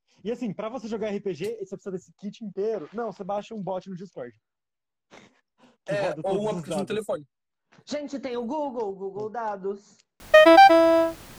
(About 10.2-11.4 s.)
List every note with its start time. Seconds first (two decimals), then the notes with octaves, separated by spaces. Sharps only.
10.34 D#5
10.45 E4
10.57 G5
10.69 E4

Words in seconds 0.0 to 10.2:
E assim, pra você jogar RPG, você precisa desse kit inteiro. Não, você baixa um bot no Discord. É, ou um os aplicativo no telefone. Gente, tem o Google, o Google Dados.